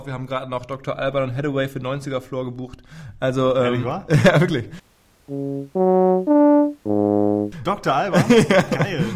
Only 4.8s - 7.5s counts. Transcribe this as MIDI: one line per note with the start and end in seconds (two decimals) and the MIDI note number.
5.29 5.61 49
5.75 6.20 54
6.27 6.68 62
6.86 7.44 44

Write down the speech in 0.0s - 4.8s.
Wir haben gerade noch Dr. Alban und Hathaway für 90er Floor gebucht. Also, ähm, ja, wirklich.